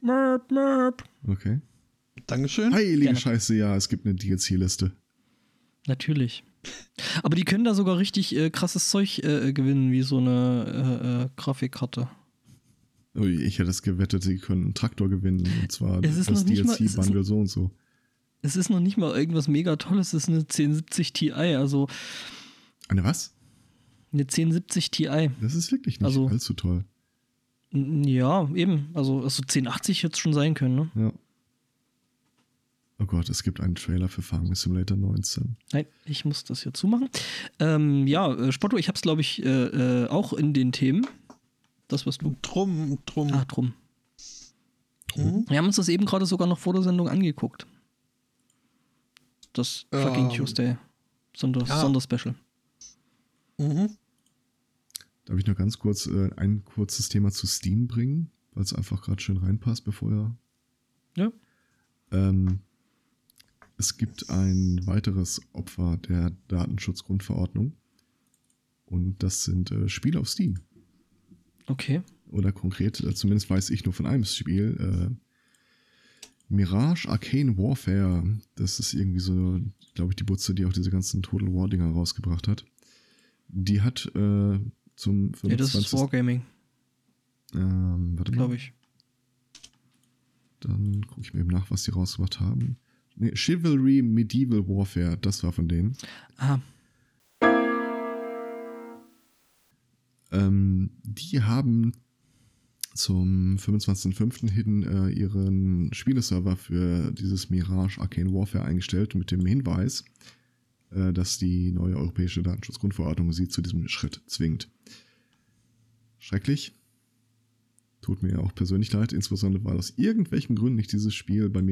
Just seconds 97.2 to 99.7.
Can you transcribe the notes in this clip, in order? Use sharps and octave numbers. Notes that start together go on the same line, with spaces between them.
A#3 C4 E4 F5 D6 G#6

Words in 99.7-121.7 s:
Ähm, die haben zum 25.05. hin äh, ihren Spieleserver für dieses Mirage Arcane Warfare eingestellt mit dem Hinweis, äh, dass die neue europäische Datenschutzgrundverordnung sie zu diesem Schritt zwingt. Schrecklich. Tut mir auch persönlich leid, insbesondere weil aus irgendwelchen Gründen ich dieses Spiel bei mir